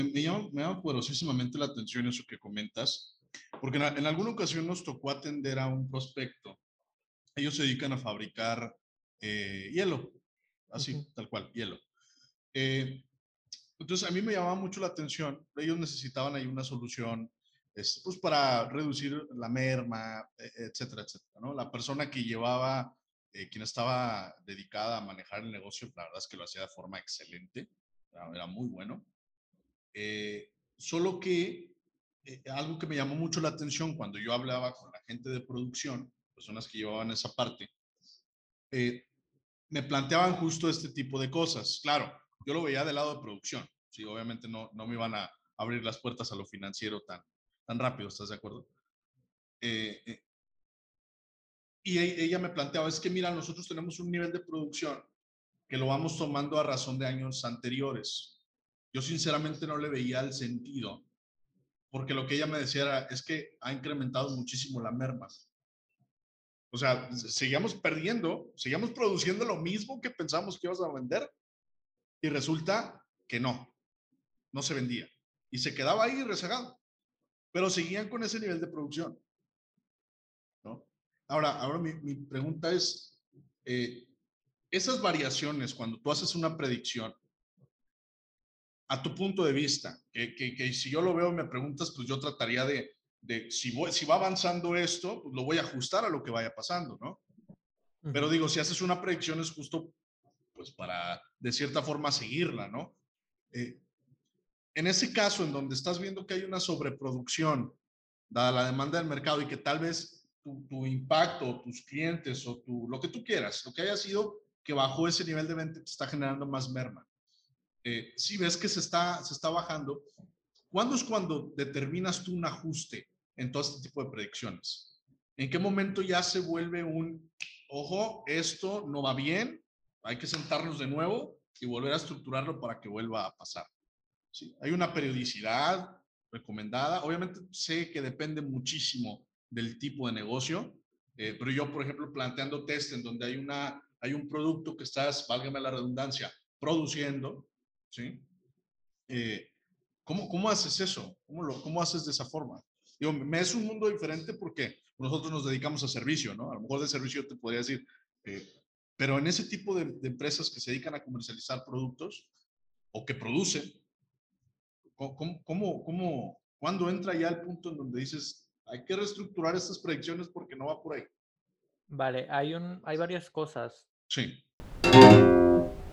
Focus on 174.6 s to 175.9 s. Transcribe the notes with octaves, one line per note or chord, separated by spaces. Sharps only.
F2
C3
G#2
F2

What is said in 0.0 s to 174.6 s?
llama, me, llama, poderosísimamente la atención eso que comentas, porque en, alguna ocasión nos tocó atender a un prospecto. Ellos se dedican a fabricar eh, hielo, así, tal cual, hielo. Eh, entonces, a mí me llamaba mucho la atención, ellos necesitaban ahí una solución este, pues para reducir la merma, e, etcétera, etcétera, ¿no? La persona que llevaba, eh, quien estaba dedicada a manejar el negocio, la verdad es que lo hacía de forma excelente, era, muy bueno. solo que algo que me llamó mucho la atención cuando yo hablaba con la gente de producción, personas que llevaban esa parte, eh, me planteaban justo este tipo de cosas. Claro, yo lo veía del lado de producción. Sí, obviamente no, no me iban a abrir las puertas a lo financiero tan, tan rápido, ¿estás de acuerdo? Eh, eh, y e, ella me planteaba, es que mira, nosotros tenemos un nivel de producción que lo vamos tomando a razón de años anteriores. Yo sinceramente no le veía el sentido, porque lo que ella me decía era, es que ha incrementado muchísimo la merma. O sea, seguíamos perdiendo, seguíamos produciendo lo mismo que pensamos que íbamos a vender y resulta que no, no se vendía. Y se quedaba ahí rezagado, pero seguían con ese nivel de producción. ¿no? Ahora, ahora mi, pregunta es, eh, esas variaciones, cuando tú haces una predicción, a tu punto de vista, que, que si yo lo veo me preguntas, pues yo trataría de, de si, si va avanzando esto, pues lo voy a ajustar a lo que vaya pasando, ¿no? Pero digo, si haces una predicción es justo, pues para, de cierta forma, seguirla, ¿no? Eh, en ese caso, en donde estás viendo que hay una sobreproducción, dada la demanda del mercado y que tal vez tu, tu impacto, tus clientes o tu, lo que tú quieras, lo que haya sido que bajó ese nivel de venta te está generando más merma. Eh, si ves que se está, se está bajando, ¿cuándo es cuando determinas tú un ajuste en todo este tipo de predicciones? ¿En qué momento ya se vuelve un, ojo, esto no va bien, hay que sentarnos de nuevo y volver a estructurarlo para que vuelva a pasar? ¿Sí? Hay una periodicidad recomendada. Obviamente sé que depende muchísimo del tipo de negocio, eh, pero yo, por ejemplo, planteando test en donde hay, una, hay un producto que estás, válgame la redundancia, produciendo, ¿sí? Eh, ¿cómo, ¿Cómo haces eso? ¿Cómo, ¿Cómo haces de esa forma? Digo, me es un mundo diferente porque nosotros nos dedicamos a servicio, ¿no? A lo mejor de servicio te podría decir, eh, pero en ese tipo de, empresas que se dedican a comercializar productos o que producen, ¿cómo, cómo, cómo, cuándo entra ya el punto en donde dices, hay que reestructurar estas predicciones porque no va por ahí? Vale, hay, un, hay varias cosas. Sí.